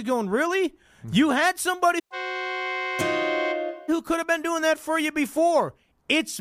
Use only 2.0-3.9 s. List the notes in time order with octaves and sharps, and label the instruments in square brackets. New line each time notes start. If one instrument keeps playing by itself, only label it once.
[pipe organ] F#4 C5
[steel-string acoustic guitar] D#4 F4 C#5